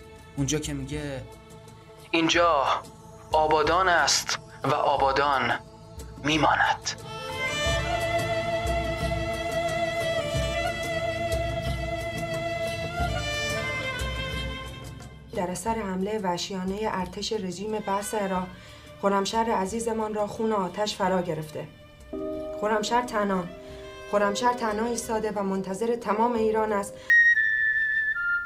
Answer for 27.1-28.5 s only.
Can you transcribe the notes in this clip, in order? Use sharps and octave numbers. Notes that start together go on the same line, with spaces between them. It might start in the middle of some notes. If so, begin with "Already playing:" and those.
Already playing: A#6
A6
F6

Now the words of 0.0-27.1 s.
اونجا که میگه اینجا. آبادان است و آبادان میماند. در اثر حمله وحشیانه ارتش رژیم بعث عراق خرمشهر عزیزمان را خون آتش فرا گرفته. خرمشهر تنان خرمشهر تنها ایستاده و منتظر تمام ایران است